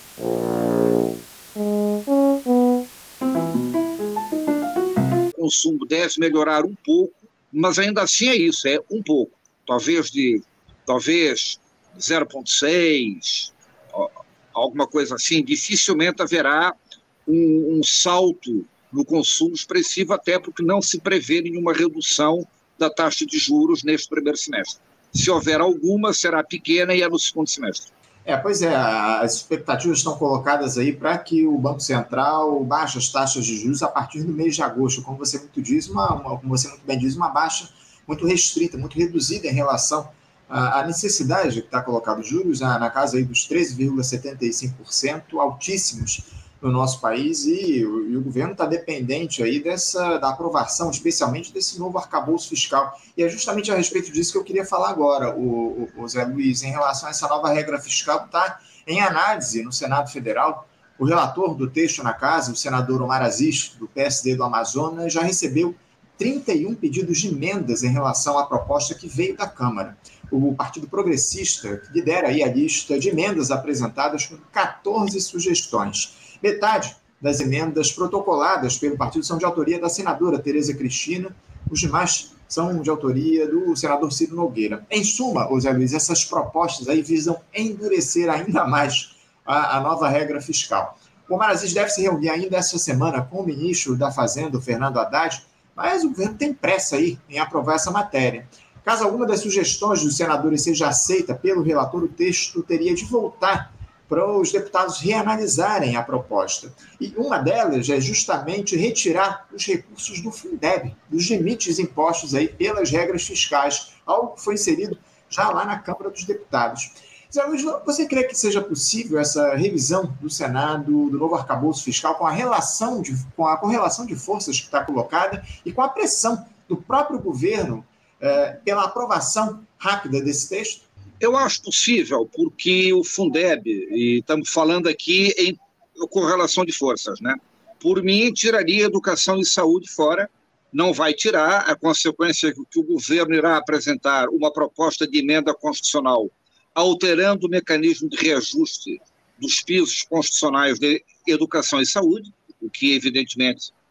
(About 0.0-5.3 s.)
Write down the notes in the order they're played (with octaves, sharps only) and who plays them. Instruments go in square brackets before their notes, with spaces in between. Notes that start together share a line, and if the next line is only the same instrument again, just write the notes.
[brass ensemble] A#1
[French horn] G#3
C#4
B3
[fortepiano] C4
E3
B2
E4
G#3
A5
D#4
D4
F5
F#4
C2
F4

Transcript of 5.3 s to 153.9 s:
consumo deve melhorar um pouco, mas ainda assim é isso, é um pouco. Talvez de talvez 0,6, alguma coisa assim, dificilmente haverá um, um, salto no consumo expressivo, até porque não se prevê nenhuma redução da taxa de juros neste primeiro semestre. Se houver alguma, será pequena e é no segundo semestre. É, pois é, as expectativas estão colocadas aí para que o Banco Central baixe as taxas de juros a partir do mês de agosto, como você muito diz, uma, uma como você muito bem diz, uma baixa muito restrita, muito reduzida em relação à necessidade que está colocado juros na, na casa aí dos 13,75%, altíssimos no nosso país e, e o governo está dependente aí dessa da aprovação, especialmente desse novo arcabouço fiscal. E é justamente a respeito disso que eu queria falar agora, o, o, o Zé Luiz, em relação a essa nova regra fiscal que está em análise no Senado Federal. O relator do texto na casa, o senador Omar Aziz, do PSD do Amazonas, já recebeu 31 pedidos de emendas em relação à proposta que veio da Câmara. O Partido Progressista lidera aí a lista de emendas apresentadas com 14 sugestões. Metade das emendas protocoladas pelo partido são de autoria da senadora Tereza Cristina, os demais são de autoria do senador Ciro Nogueira. Em suma, José Luiz, essas propostas aí visam endurecer ainda mais a, a nova regra fiscal. O Omar Aziz deve se reunir ainda essa semana com o ministro da Fazenda, Fernando Haddad, mas o governo tem pressa aí em aprovar essa matéria. Caso alguma das sugestões dos senadores seja aceita pelo relator, o texto teria de voltar para os deputados reanalisarem a proposta. E uma delas é justamente retirar os recursos do Fundeb, dos limites impostos aí pelas regras fiscais, algo que foi inserido já lá na Câmara dos Deputados. Zé Luiz, você crê que seja possível essa revisão do Senado, do novo arcabouço fiscal, com a relação de, com a correlação de forças que está colocada e com a pressão do próprio governo eh, pela aprovação rápida desse texto? Eu acho possível, porque o Fundeb, e estamos falando aqui em correlação de forças, né? Por mim, tiraria educação e saúde fora, não vai tirar, a consequência é que o governo irá apresentar uma proposta de emenda constitucional alterando o mecanismo de reajuste dos pisos constitucionais de educação e saúde, o que evidentemente